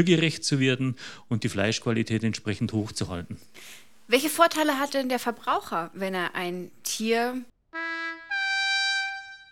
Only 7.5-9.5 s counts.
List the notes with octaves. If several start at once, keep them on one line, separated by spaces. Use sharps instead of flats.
E4
G5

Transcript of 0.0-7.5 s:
gerecht zu werden und die Fleischqualität entsprechend hochzuhalten. Welche Vorteile hat denn der Verbraucher, wenn er ein Tier